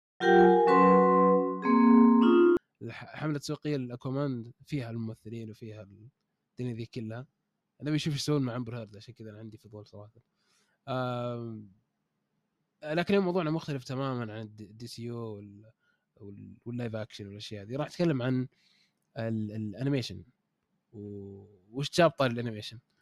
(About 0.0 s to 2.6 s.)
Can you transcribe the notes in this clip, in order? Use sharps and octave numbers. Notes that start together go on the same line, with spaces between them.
F#3 F4 G4 A#4 F#5 G5
A#4 G#5
F#3 C#4 F#4 B4 C6
A#3 C4 G#4
C#4 D#4 F4